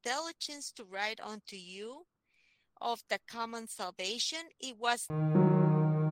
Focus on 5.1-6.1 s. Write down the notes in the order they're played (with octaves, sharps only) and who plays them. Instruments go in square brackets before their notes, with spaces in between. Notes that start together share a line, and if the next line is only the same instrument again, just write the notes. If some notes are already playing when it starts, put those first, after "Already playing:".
Already playing: [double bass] D#3
[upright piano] F#3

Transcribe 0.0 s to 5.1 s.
diligence to write unto you, of the common salvation, it was